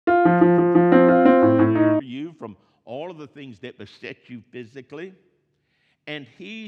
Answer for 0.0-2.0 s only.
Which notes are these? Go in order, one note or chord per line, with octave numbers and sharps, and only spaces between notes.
F4
F3
F3
F3
F3
C4
F4
C4
A2
A2
D#4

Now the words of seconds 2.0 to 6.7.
you from all of the things that beset you physically. And He